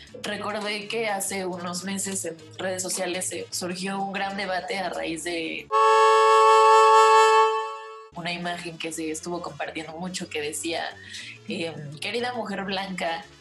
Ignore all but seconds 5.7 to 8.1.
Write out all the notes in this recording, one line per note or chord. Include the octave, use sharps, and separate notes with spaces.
A4 C#5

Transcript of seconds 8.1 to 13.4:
una imagen que se estuvo compartiendo mucho que decía, eh, querida mujer blanca,